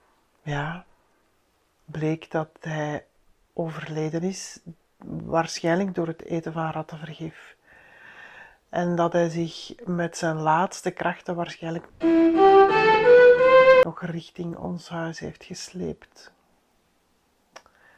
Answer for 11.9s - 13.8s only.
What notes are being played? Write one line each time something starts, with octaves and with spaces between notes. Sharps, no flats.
E4
G4
A4
B4
C5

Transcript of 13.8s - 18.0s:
nog richting ons huis heeft gesleept.